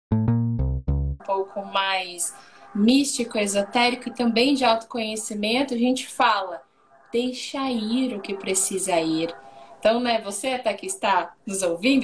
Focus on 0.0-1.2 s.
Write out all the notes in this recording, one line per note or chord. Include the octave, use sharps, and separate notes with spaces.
A2
A#2
C2
C#2